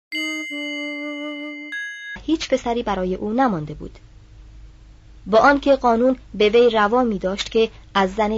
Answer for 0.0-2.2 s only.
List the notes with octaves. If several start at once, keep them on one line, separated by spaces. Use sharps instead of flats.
D#4 C7 F#7
D4
G#6